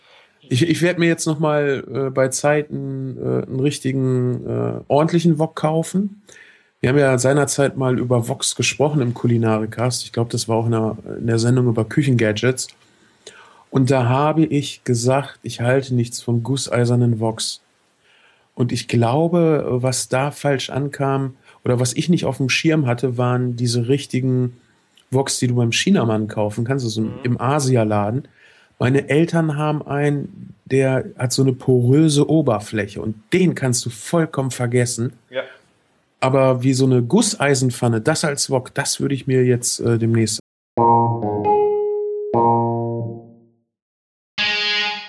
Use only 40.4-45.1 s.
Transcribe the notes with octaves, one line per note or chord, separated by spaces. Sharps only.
A#2
G#2
G#4
A#2
G#3